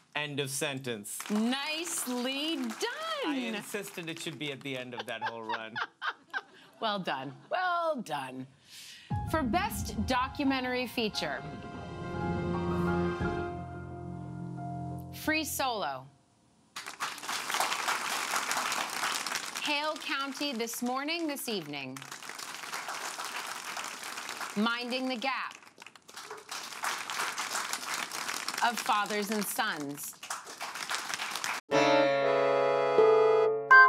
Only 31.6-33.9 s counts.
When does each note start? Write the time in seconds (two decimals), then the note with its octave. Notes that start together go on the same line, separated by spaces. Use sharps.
31.71 C#3 A3 D4 D#4 A4
32.23 G#4 B4 E5
32.98 A4
33.71 G#4 F5 C6 G6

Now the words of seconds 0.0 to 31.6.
end of sentence. Nicely done. I insisted it should be at the end of that whole run. Well done. Well done. For best documentary feature, Free Solo. Hale County this morning, this evening. Minding the Gap. Of Fathers and Sons.